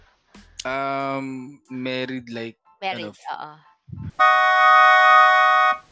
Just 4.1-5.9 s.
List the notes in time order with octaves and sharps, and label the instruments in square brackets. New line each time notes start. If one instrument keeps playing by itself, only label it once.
[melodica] D#5 F#5 C#6 D#6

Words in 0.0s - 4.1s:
Um, married like, Married, Ano, oo.